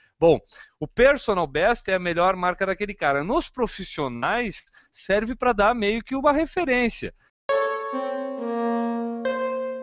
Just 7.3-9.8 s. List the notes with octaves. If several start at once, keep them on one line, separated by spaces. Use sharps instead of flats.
A4 C#5
C4
A#3
C5